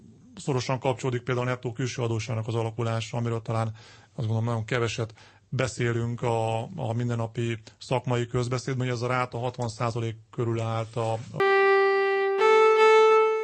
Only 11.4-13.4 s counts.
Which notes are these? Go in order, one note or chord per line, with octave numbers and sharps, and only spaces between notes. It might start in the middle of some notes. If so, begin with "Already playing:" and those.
Already playing: G4
A4
A4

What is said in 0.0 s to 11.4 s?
szorosan kapcsolódik például a nettó külső adósának az alakulása, amiről talán azt gondolom nagyon keveset beszélünk a, a mindennapi szakmai közbeszédben, hogy ez a ráta 60% körül állt a, a